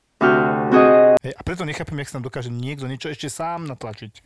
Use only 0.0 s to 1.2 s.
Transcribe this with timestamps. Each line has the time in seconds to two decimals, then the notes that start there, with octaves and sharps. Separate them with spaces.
0.21 D2 C3 F#4 F6 G6
0.72 C4 F#4 G#4 C5 D#5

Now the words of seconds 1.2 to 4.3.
Hej, a preto nechápem, jak sa tam dokáže niekto niečo ešte sám natlačiť.